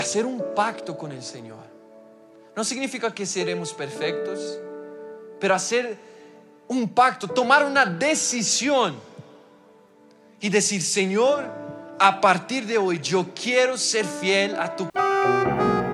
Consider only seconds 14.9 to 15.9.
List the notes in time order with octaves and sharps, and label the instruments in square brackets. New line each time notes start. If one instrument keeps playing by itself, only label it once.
[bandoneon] G4 [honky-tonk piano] F#5 D#6
[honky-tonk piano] B2 D7
C#2
[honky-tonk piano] B1 A#3 [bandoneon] G#4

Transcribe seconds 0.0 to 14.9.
hacer un pacto con el Señor, no significa que seremos perfectos, pero hacer un pacto, tomar una decisión y decir, Señor, a partir de hoy yo quiero ser fiel a tu